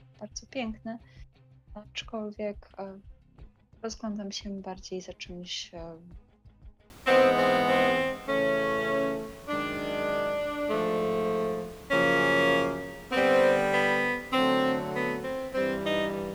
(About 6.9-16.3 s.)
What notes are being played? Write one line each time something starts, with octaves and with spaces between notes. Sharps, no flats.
G#2 E3 G#3 B3 C4
C4
C4
C#3 E3 A3 C#4
F#2 D#3 G#3 D4
G#2 F3 A3
F#2 C#3 F3 A#3 C#4
D3 G3 B3 C4
B3
D3 F#3 A3 C4
B3
C4
G2 E3 G3 C4
D#4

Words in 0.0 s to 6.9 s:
bardzo piękny. Aczkolwiek e, rozglądam się bardziej za czymś e,